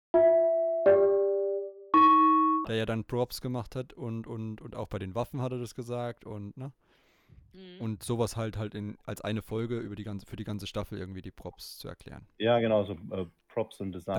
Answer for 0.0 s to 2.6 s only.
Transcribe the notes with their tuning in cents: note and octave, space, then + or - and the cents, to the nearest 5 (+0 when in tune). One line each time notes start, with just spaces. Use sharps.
F4 +15 E5 +0
G4 +20 D5 +0
D#4 +30 C#6 +0